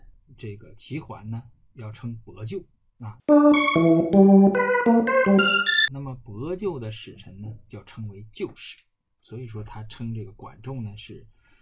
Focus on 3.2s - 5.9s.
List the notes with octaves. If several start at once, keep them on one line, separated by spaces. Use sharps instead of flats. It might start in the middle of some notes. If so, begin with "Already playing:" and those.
D4
C#6
E3
G3
B4
A#3
C5
G3
F6
A6